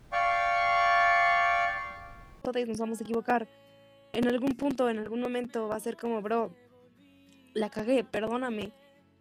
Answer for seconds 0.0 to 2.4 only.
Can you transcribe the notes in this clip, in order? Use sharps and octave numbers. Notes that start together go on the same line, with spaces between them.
D5 F5 G5 C#6